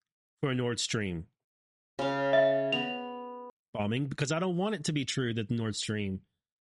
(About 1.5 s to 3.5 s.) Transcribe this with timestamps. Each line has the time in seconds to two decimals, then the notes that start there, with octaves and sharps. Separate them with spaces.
1.99 C#3 F5
2.33 E5
2.72 B3 F7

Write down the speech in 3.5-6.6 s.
bombing because I don't want it to be true that the Nord Stream